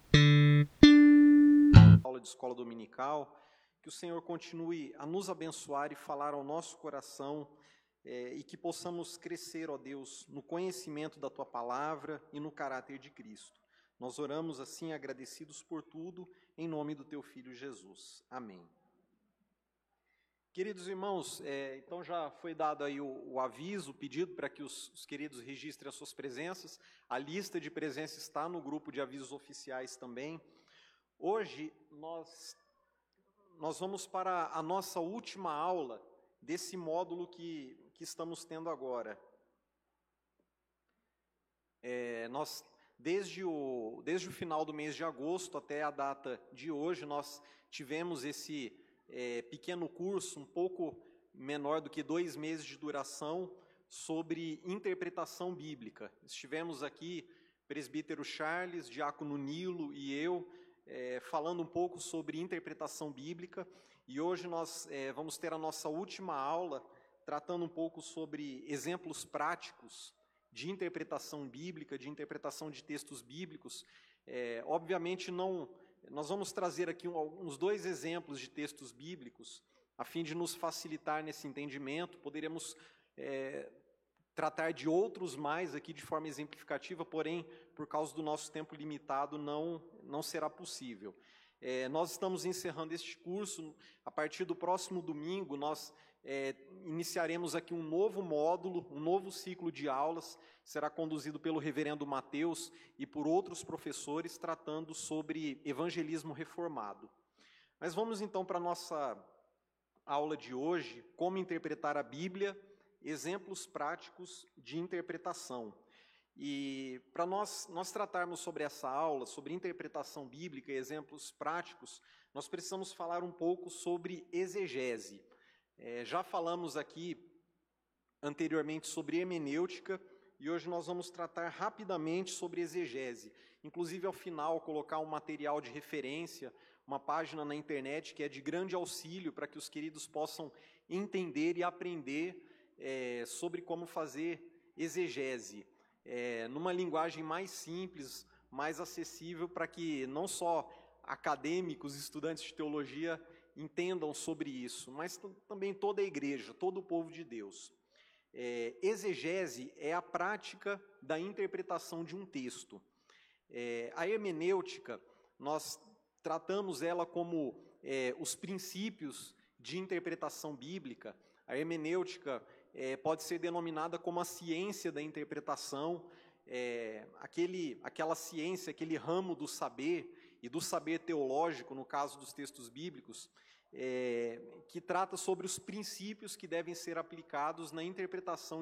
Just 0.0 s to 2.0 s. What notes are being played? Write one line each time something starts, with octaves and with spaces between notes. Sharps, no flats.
D3
D4
D2 G#2 E3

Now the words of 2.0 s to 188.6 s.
aula de escola dominical, que o Senhor continue a nos abençoar e falar ao nosso coração é, e que possamos crescer, ó Deus, no conhecimento da Tua palavra e no caráter de Cristo. Nós oramos assim, agradecidos por tudo, em nome do Teu Filho Jesus. Amém. Queridos irmãos, é, então já foi dado aí o, o aviso, o pedido para que os, os, queridos registrem as suas presenças. A lista de presença está no grupo de avisos oficiais também. Hoje nós, nós vamos para a nossa última aula desse módulo que, que estamos tendo agora. É, nós, desde o, desde o final do mês de agosto até a data de hoje, nós tivemos esse é, pequeno curso, um pouco menor do que dois meses de duração, sobre interpretação bíblica. Estivemos aqui, presbítero Charles, diácono Nilo e eu, é, falando um pouco sobre interpretação bíblica, e hoje nós é, vamos ter a nossa última aula tratando um pouco sobre exemplos práticos de interpretação bíblica, de interpretação de textos bíblicos. É, obviamente não nós vamos trazer aqui uns dois exemplos de textos bíblicos, a fim de nos facilitar nesse entendimento. Poderíamos é, tratar de outros mais aqui de forma exemplificativa, porém, por causa do nosso tempo limitado, não, não será possível. É, nós estamos encerrando este curso. A partir do próximo domingo, nós é, iniciaremos aqui um novo módulo, um novo ciclo de aulas. Será conduzido pelo reverendo Mateus e por outros professores, tratando sobre evangelismo reformado. Mas vamos então para a nossa aula de hoje: como interpretar a Bíblia, exemplos práticos de interpretação. E para nós, nós tratarmos sobre essa aula, sobre interpretação bíblica e exemplos práticos, nós precisamos falar um pouco sobre exegese. É, já falamos aqui anteriormente sobre hermenêutica e hoje nós vamos tratar rapidamente sobre exegese. Inclusive, ao final, colocar um material de referência, uma página na internet que é de grande auxílio para que os queridos possam entender e aprender é, sobre como fazer exegese é, numa linguagem mais simples, mais acessível, para que não só acadêmicos, estudantes de teologia entendam sobre isso, mas também toda a igreja, todo o povo de Deus. É, exegese é a prática da interpretação de um texto. É, a hermenêutica, nós tratamos ela como é, os princípios de interpretação bíblica. A hermenêutica é, pode ser denominada como a ciência da interpretação, é, aquele, aquela ciência, aquele ramo do saber e do saber teológico, no caso dos textos bíblicos, é, que trata sobre os princípios que devem ser aplicados na interpretação